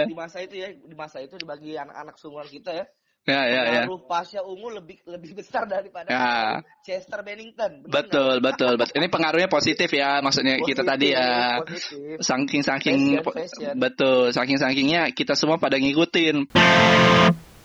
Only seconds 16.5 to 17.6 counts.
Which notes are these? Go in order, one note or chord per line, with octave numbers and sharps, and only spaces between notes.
F3 A3